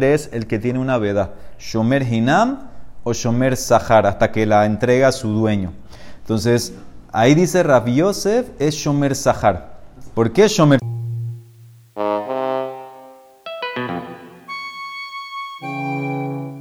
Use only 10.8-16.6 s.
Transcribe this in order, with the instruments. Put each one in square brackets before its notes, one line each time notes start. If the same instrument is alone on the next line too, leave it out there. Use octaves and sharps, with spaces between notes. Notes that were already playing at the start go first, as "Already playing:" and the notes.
[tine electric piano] A#2
[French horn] G#2
C3
[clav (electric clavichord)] E5
B4
B2
F2
[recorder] C#6
[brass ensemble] C#3 E3 [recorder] G5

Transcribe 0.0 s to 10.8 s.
es el que tiene una veda? ¿Shomer hinam o shomer sahar? Hasta que la entrega a su dueño. Entonces, ahí dice Rav Yosef es shomer sahar. ¿Por qué Shomer